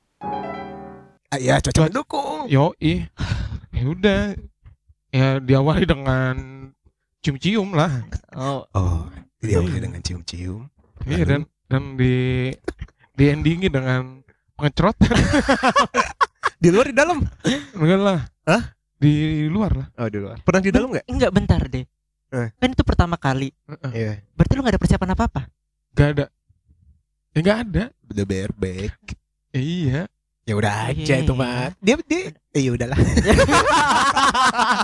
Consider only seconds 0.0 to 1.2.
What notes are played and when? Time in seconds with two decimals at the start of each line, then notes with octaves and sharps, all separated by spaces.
0.21 D#2 C#3 G3 B3 G#5
0.33 G5
0.43 E5
0.54 G5